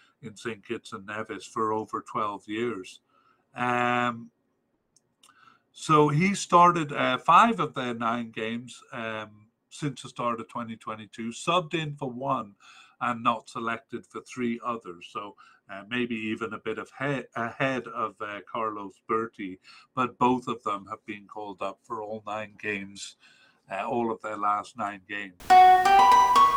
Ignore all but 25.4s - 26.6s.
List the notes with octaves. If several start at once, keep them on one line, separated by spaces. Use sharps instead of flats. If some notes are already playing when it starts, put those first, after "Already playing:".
F#4
G4
B5
B5
C#6